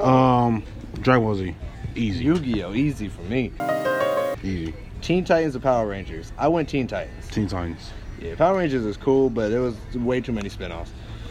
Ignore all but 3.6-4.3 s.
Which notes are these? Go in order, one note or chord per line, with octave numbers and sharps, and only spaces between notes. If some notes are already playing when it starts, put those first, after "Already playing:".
Already playing: C3 D#3 G3 F5
D#5
C5
C#5
C#5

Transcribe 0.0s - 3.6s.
Um, Dragon Ball Z, easy, Yu-Gi-Oh, easy for me.